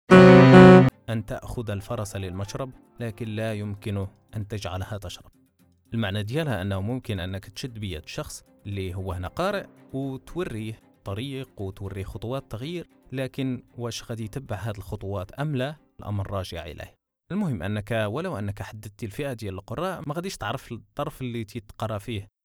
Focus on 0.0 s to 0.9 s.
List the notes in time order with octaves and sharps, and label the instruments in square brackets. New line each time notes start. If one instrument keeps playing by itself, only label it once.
[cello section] C3 B3 [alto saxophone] F#3
[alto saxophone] F#3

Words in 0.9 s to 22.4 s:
أن تأخذ الفرس للمشرب لكن لا يمكن أن تجعلها تشرب. المعنى ديالها أنه ممكن أنك تشد بيد شخص اللي هو هنا قارئ وتوريه طريق وتوريه خطوات تغيير لكن واش غادي يتبع هذه الخطوات أم لا؟ الأمر راجع إليه. المهم أنك ولو أنك حددت الفئة ديال القراء ما غاديش تعرف الطرف اللي تيتقرا فيه